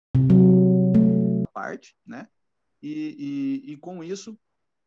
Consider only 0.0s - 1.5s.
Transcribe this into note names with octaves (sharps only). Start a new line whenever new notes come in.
C3
F#3
A3